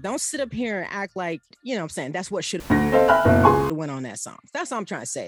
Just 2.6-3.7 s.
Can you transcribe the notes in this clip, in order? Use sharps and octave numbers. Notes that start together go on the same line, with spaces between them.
D2 D3 A#6
C4 A4 C5 D#5 F5
E5 G5 G#5 B5 F6 F#6
F#1 B2 E4 E5
C#2 G#4 G#5 C6 C#6